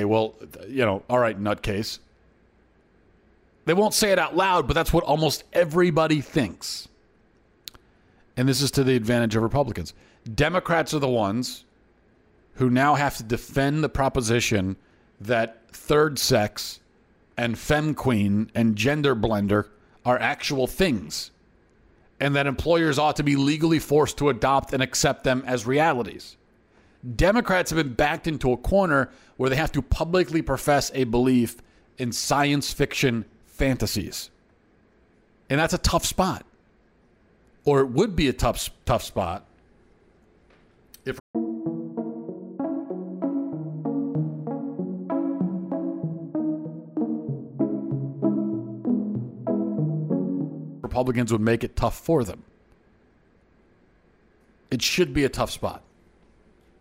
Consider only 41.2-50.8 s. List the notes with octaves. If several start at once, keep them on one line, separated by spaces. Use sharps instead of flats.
A#3 E4
E3
A#3 E4
F#3
C#4 E4
F#3
C#4 E4
D#3
A#3 C#4
D#3
A#3 C#4
F#3
C#4 E4
F#3
C#4 E4
E3
A#3 D#4
E3
A#3 D#4
C#3
G#3 C#4 E4
C#3
G#3 C#4 E4
B2
G#3 B3 E4
B2
G#3 B3 E4
D#3
F#3 A#3 C#4
D#3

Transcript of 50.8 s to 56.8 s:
Republicans would make it tough for them. It should be a tough spot.